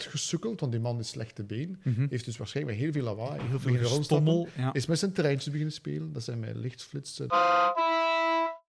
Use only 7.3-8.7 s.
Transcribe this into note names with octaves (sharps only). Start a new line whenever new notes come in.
C5 F5 D#6
E5 B5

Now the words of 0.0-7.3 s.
gesukkeld, want die man is slechte been. Mhm. Heeft dus waarschijnlijk heel veel lawaai, heel veel stommel. Is met zijn treintjes beginnen spelen. Dat zijn met lichtflitsen